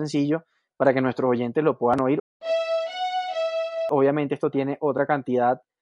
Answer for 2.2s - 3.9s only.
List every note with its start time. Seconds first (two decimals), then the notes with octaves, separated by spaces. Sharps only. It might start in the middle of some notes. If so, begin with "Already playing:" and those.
2.45 E5
2.89 F#5
3.33 E5